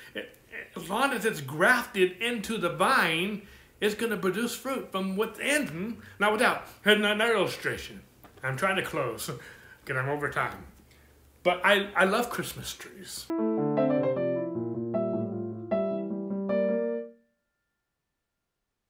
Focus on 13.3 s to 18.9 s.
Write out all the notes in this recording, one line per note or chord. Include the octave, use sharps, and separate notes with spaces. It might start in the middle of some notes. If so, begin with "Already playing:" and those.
Already playing: E4
A3
D3
C4 E5
D5
C3
C5
F3 D5
E4
A#2
A#2
G3 E5
A2
F4
F4
G3 E5
E3
G3
G3
A#3 D5
A#3